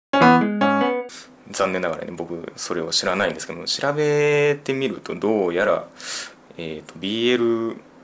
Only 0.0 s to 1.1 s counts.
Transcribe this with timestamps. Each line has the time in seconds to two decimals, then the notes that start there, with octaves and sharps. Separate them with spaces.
0.13 C#4
0.21 E3 B3
0.41 G#3
0.61 G#2 C#4
0.81 B3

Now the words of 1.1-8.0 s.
残念ながらね僕それを知らないんですけど調べてみるとどうやら、えーと BL